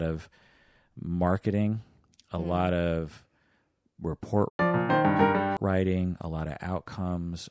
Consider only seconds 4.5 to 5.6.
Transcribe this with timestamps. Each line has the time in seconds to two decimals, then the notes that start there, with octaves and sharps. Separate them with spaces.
4.59 F3 D5
4.74 A#2
4.89 D#3 C5
5.05 G2
5.19 G2 A#4
5.35 G3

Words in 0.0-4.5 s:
of marketing, a hmm. lot of report